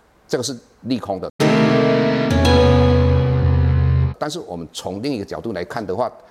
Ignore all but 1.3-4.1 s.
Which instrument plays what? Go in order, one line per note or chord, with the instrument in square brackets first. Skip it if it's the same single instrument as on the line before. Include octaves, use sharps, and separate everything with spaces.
[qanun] C3 D#3 A3 [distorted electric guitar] A#3 E4
[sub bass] E2 [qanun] C#4
[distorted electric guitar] C2 [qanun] B3 C#5 G#5
[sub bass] E2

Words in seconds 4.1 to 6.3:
但是我们从另一个角度来看的话，